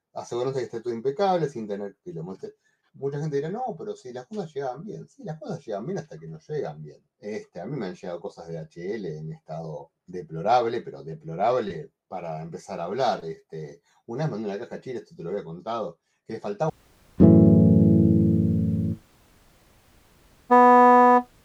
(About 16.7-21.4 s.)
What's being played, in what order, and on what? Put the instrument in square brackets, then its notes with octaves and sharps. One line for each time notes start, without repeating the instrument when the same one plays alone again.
[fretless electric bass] F#2 A2 E3
[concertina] B3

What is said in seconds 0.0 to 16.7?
Asegurarse que esté todo impecable sin tener que lo Mucha gente dirá, no, pero si las cosas llegan bien. Sí, las cosas llegan bien hasta que no llegan bien. Este, a mí me han llegado cosas de HL en estado deplorable, pero deplorable para empezar a hablar. Este, una vez mandé una caja chile, esto te lo había contado, que le faltaba